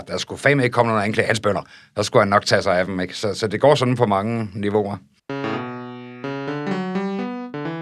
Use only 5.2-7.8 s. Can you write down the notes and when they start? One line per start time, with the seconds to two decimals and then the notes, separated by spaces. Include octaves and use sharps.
5.29 C#3
5.44 A2
5.53 B2
6.24 C#3
6.48 D3
6.67 G3
6.71 F#3
6.95 G3
7.19 B3
7.54 D3
7.65 E3